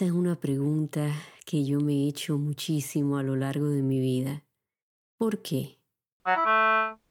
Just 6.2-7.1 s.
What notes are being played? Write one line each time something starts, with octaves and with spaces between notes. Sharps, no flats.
F#3
E4
A3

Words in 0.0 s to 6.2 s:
es una pregunta que yo me he hecho muchísimo a lo largo de mi vida. ¿Por qué?